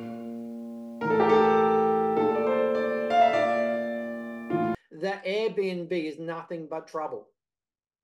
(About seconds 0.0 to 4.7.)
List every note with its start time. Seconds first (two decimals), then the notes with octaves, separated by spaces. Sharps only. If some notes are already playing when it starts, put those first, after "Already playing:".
Already playing: A#2
1.01 A2 E3 A#4
1.10 A4
1.20 G4
1.29 A4
2.17 A#2 A4
2.35 D5
2.46 C5
2.75 D5
3.10 F5
3.21 E5
3.33 A#2 D5
4.50 A2 E3 F4